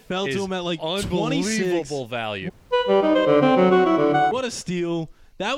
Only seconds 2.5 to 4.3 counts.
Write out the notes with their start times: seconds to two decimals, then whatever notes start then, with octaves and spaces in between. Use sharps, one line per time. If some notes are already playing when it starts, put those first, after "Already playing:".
2.72 B4
2.88 G3
3.02 D#4
3.15 C5
3.26 D3
3.42 C4
3.56 F#3
3.71 F#4
3.86 E4
3.97 D3
4.14 F#5